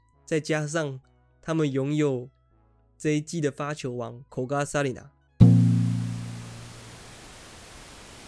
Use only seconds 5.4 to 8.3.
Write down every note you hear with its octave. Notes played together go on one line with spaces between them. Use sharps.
A#2 F3 A#3 C4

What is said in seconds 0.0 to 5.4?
再加上他们拥有这一季的发球王古贺纱理那，